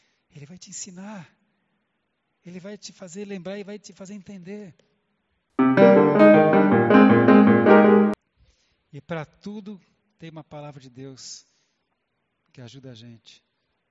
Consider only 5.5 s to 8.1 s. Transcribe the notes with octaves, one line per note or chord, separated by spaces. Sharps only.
C3
G3 A#3
D3
G#3 D#4
D#3
G3 D4
A#2
G#3 C4
A#2
G#3 C4
A#2
G#3 D#4 G4 A#4
G#3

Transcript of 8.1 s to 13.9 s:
E para tudo tem uma palavra de Deus que ajuda a gente.